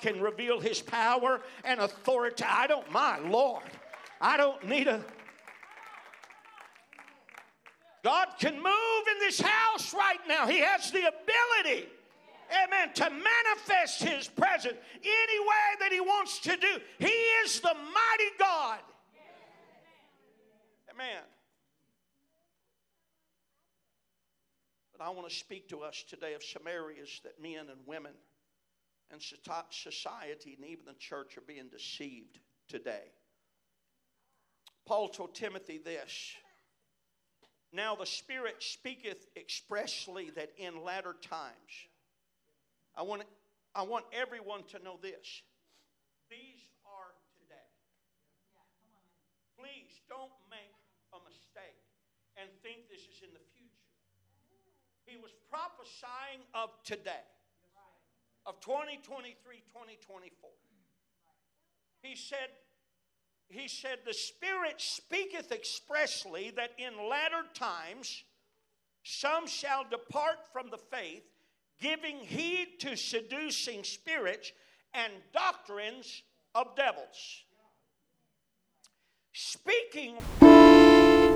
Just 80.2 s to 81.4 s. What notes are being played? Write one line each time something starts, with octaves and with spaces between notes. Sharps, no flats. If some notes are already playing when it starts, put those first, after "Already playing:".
D4 E4 F4 A4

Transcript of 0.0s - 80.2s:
can reveal His power and authority. I don't my Lord. I don't need a. God can move in this house right now. He has the ability amen, to manifest his presence any way that he wants to do. He is the mighty God. Amen. But I want to speak to us today of some areas that men and women and society and even the church are being deceived today. Paul told Timothy this Now the Spirit speaketh expressly that in latter times, I want, I want everyone to know this. These are today. Please don't make a mistake and think this is in the future. He was prophesying of today, of 2023, 2024. He said, he said, The Spirit speaketh expressly that in latter times some shall depart from the faith, giving heed to seducing spirits and doctrines of devils. Speaking